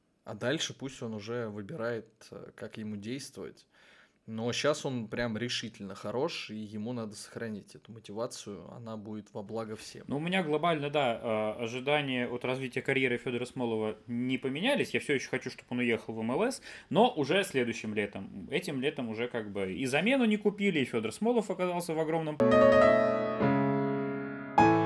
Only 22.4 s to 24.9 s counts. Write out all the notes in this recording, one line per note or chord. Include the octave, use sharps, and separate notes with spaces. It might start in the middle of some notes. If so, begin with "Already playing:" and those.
Already playing: B2 A3 C#5
D#5
C#5
D#5
E5
C#3 G#3
A2 E3 A3 G#5